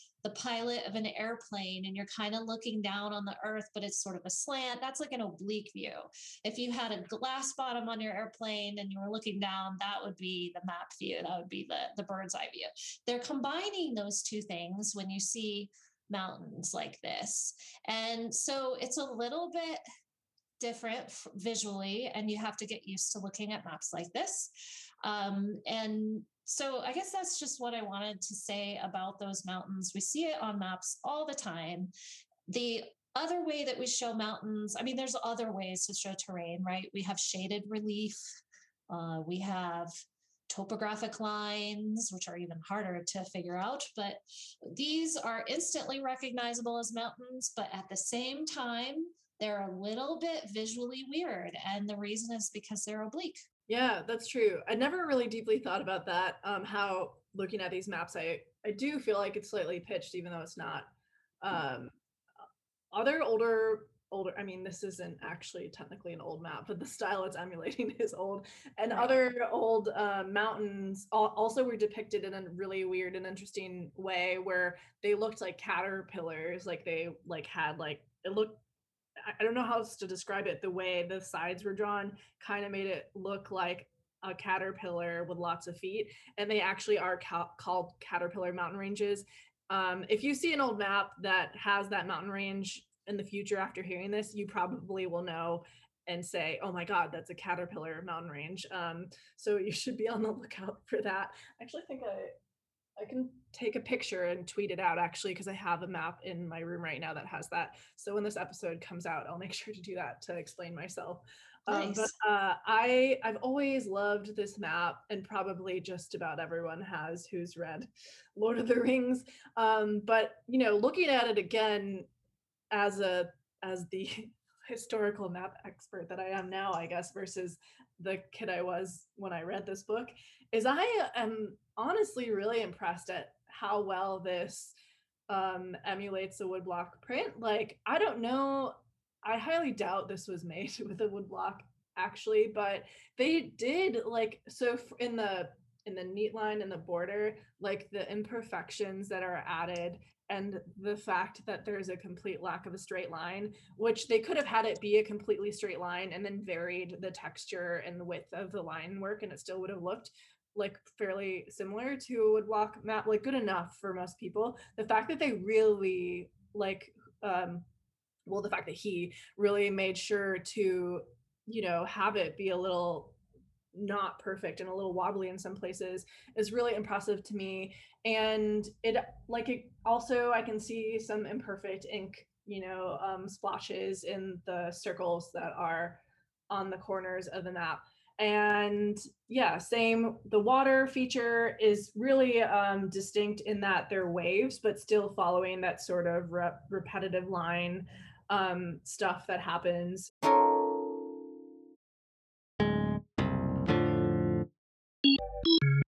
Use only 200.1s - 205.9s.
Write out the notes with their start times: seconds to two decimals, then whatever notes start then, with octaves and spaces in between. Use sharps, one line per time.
200.23 C#4 D#4 F4 A4 A#4 C#5
202.60 D1 G#3
203.18 F#1 C2
203.68 F2 A2 D3 F3
205.04 C#4
205.18 G1
205.45 E4
205.62 C#3